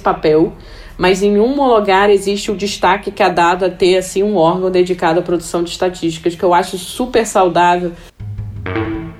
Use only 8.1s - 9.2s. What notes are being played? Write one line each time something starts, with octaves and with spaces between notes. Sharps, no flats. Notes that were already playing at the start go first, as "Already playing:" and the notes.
G#2
G#2
E2
F#2
A2
C#3
E3